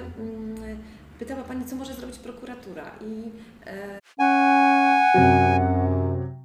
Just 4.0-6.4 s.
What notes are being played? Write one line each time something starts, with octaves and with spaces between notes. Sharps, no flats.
C#4 F#5 G#5
F#2 C3 F#3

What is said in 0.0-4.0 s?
mm, pytała Pani, co może zrobić prokuratura? I